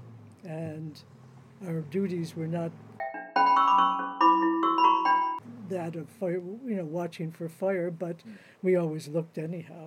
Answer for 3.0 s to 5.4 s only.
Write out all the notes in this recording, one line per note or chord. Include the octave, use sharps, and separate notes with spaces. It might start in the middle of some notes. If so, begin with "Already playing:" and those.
Already playing: E5 G5
D4
C#4 G5 B5
G5 B5
C#4 C#6 E6
B5 D6
C#4 C#6 E6
C#4
E4 B5 D6
E4
F#4 C#6 E6
B5
F#4 A#5 C#6
D4 G5 B5